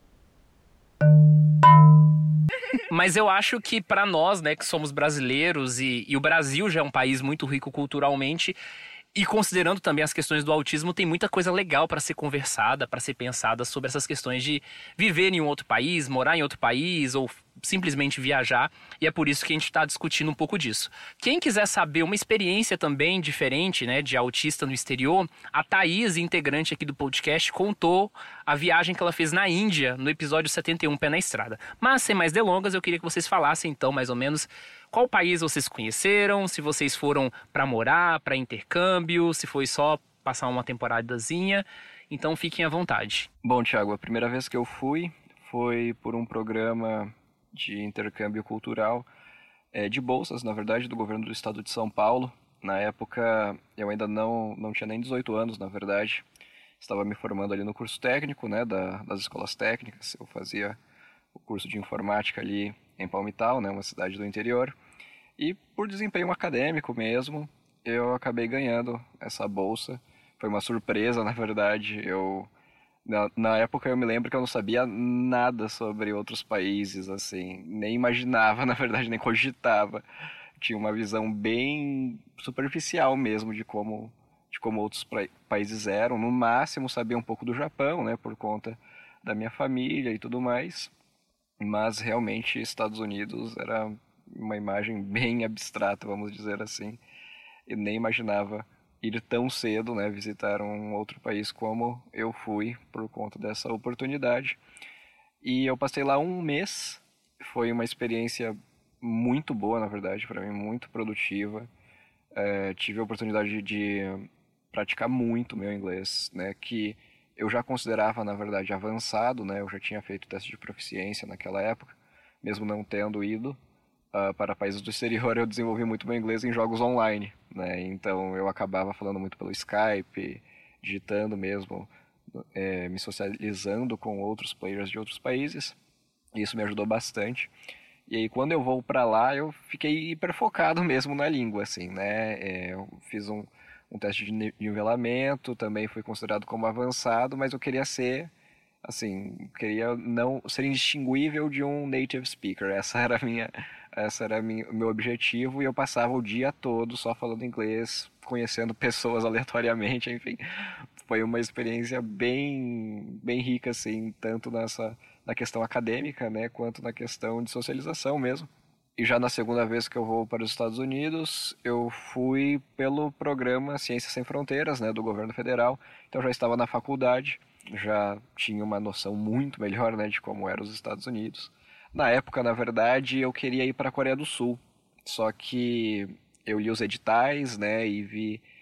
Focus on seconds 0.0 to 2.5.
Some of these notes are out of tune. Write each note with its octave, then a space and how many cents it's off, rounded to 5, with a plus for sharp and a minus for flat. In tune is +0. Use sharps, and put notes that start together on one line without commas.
D#3 -40 D5 +35
D#3 -20 B5 +20